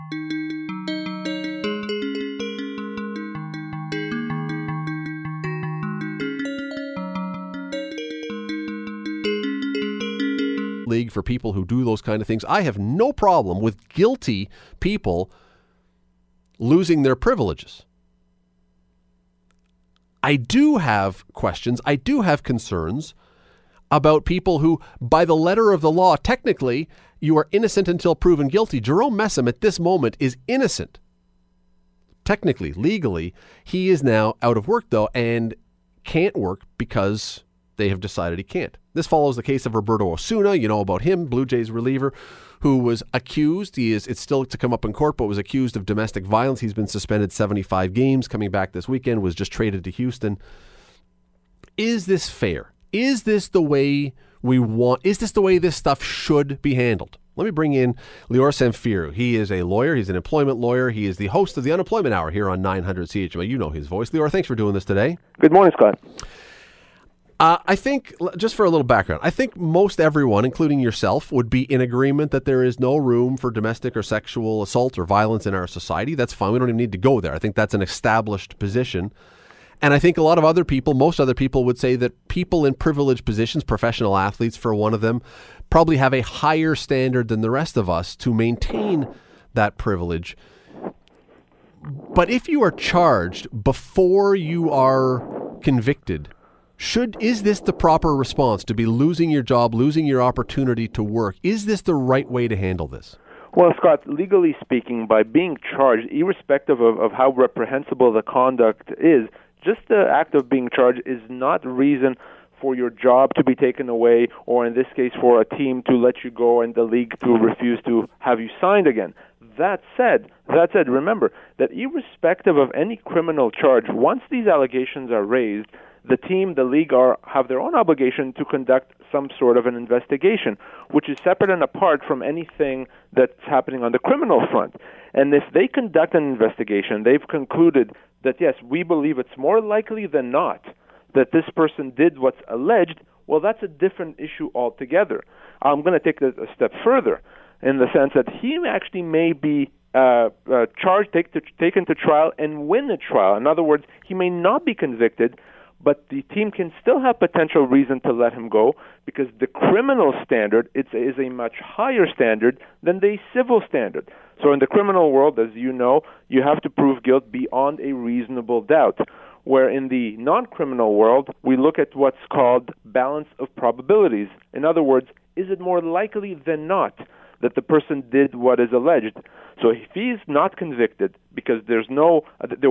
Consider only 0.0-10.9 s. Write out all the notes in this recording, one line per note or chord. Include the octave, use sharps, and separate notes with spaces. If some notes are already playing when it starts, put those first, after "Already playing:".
Already playing: D#3
D#4
D#4
D#4
F#3
D#4 D#5
F#3
D#4 C#5
D#4
G#3 G#4
G#3
G#4
C#4
G#4
C#4
G#3 A#4
C#4
G#3
G#3
D#4
D#3
D#4
D#3
D#4 G#4
A#3
D#3
D#4
D#3
D#4
D#4
D#3
D#3 F#4
D#3
G#3
D#4
C#4 G#4
C#4
C#5
C#4
D#5
C#4
F#3
F#3
F#3
C#4
D#4 C#5
D#4
A#4
D#4
A#4
G#3
D#4
G#3
G#3
D#4
G#3 G#4
C#4
C#4
G#4
G#3
G#3 A#4
C#4
C#4 G#4
G#3